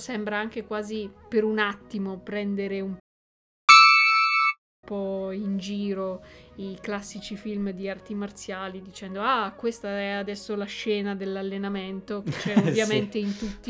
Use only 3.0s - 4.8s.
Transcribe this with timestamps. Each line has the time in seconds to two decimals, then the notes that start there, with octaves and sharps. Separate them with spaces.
3.69 D6 E6 C#7